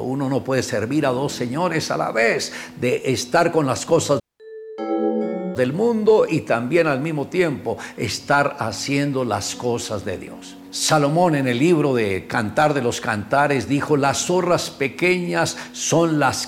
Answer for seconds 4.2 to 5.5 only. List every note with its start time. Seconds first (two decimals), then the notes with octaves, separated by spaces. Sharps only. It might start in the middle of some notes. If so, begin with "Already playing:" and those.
4.40 A4
4.78 A3 E4 G#4 B4 C#5 G5
5.21 F#3 F4 C#5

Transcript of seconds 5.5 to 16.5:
del mundo y también al mismo tiempo estar haciendo las cosas de Dios. Salomón en el libro de Cantar de los Cantares dijo, las zorras pequeñas son las